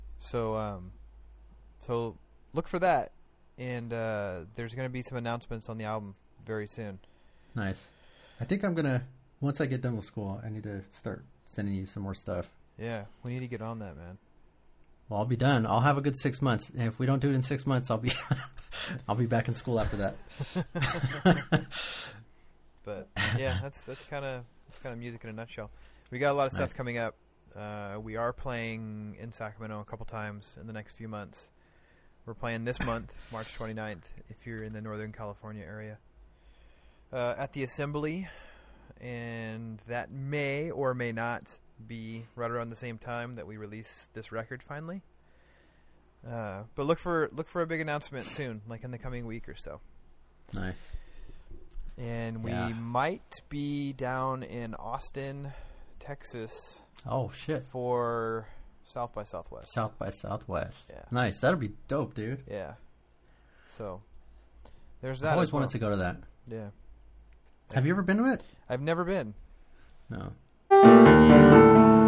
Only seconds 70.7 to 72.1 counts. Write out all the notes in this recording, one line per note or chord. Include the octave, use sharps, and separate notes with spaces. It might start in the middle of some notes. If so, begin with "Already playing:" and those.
Already playing: G4
A#2 A3
D#2
D3 G3
A2 A4
A3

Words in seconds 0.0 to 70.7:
so um, so look for that, and uh, there's going to be some announcements on the album very soon. Nice. I think I'm gonna once I get done with school, I need to start sending you some more stuff. Yeah, we need to get on that, man. Well, I'll be done. I'll have a good six months, and if we don't do it in six months, I'll be I'll be back in school after that. But yeah, that's that's kind of that's kind of music in a nutshell. We got a lot of stuff coming up. Uh, we are playing in Sacramento a couple times in the next few months. We're playing this month, March 29th, if you're in the Northern California area, uh, at the Assembly, and that may or may not be right around the same time that we release this record finally. Uh, but look for look for a big announcement soon, like in the coming week or so nice. and we Yeah. might be down in Austin, Texas Oh shit. for South by Southwest. South by Southwest. Yeah. Nice. That'll be dope, dude. Yeah. So there's that. I've always well. wanted to go to that. Yeah. Have you ever been to it? I've never been, No.